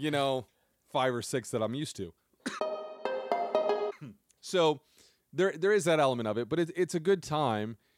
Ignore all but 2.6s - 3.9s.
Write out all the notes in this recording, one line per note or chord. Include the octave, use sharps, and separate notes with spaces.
D#5
C5
F5
D#5
G#4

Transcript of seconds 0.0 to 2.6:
you know, five or six that I'm used to.